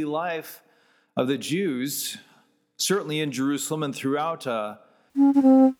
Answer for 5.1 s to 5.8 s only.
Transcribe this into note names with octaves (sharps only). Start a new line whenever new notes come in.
C#4
C#4
C4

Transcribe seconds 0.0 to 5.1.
life of the Jews certainly in Jerusalem and throughout, uh,